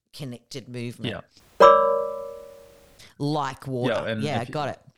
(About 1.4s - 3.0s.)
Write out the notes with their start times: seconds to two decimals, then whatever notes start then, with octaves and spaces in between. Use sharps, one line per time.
1.60 A#4 C#5 D5 B5 D6 E6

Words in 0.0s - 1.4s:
connected movement, Yeah.